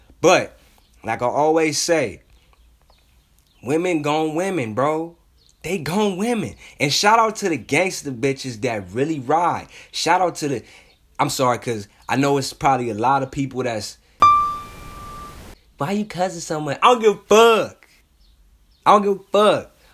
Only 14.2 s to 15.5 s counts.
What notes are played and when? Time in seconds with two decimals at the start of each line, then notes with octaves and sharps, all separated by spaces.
14.22 D6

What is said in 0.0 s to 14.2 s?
But, like I always say, Women gone women, bro. They gone women. And shout out to the gangster bitches that really ride. Shout out to the I'm sorry, cause I know it's probably a lot of people that's